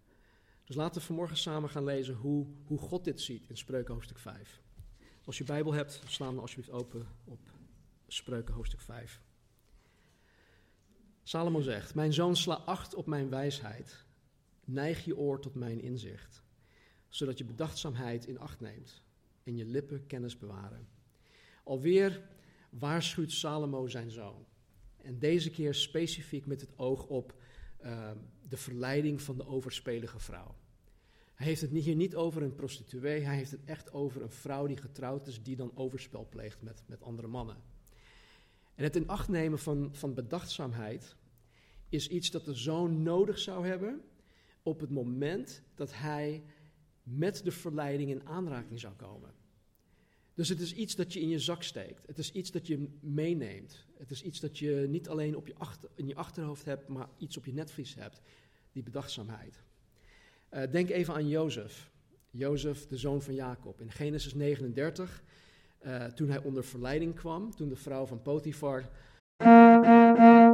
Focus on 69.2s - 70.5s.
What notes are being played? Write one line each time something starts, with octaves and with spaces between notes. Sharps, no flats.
A#3
A#3
A#3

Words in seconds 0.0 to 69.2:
Dus laten we vanmorgen samen gaan lezen hoe, hoe God dit ziet in Spreuken hoofdstuk 5. Als je Bijbel hebt, slaan we alsjeblieft open op Spreuken hoofdstuk 5. Salomo zegt: Mijn zoon, sla acht op mijn wijsheid. Neig je oor tot mijn inzicht, zodat je bedachtzaamheid in acht neemt en je lippen kennis bewaren. Alweer waarschuwt Salomo zijn zoon. En deze keer specifiek met het oog op uh, de verleiding van de overspelige vrouw. Hij heeft het hier niet over een prostituee, hij heeft het echt over een vrouw die getrouwd is, die dan overspel pleegt met, met andere mannen. En het in acht nemen van, van bedachtzaamheid is iets dat de zoon nodig zou hebben op het moment dat hij met de verleiding in aanraking zou komen. Dus het is iets dat je in je zak steekt. Het is iets dat je meeneemt. Het is iets dat je niet alleen op je achter, in je achterhoofd hebt, maar iets op je netvlies hebt. Die bedachtzaamheid. Uh, denk even aan Jozef. Jozef, de zoon van Jacob. In Genesis 39, uh, toen hij onder verleiding kwam, toen de vrouw van Potifar uh,